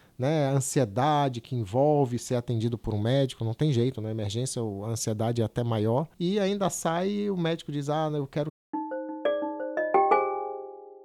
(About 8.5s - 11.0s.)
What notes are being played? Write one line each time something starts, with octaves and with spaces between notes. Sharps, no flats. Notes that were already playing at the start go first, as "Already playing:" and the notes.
D#4
C5
D#4
G#4 D5
D#4
C5
F4 D#5
F4 G4 G5
G#4 C5 G#5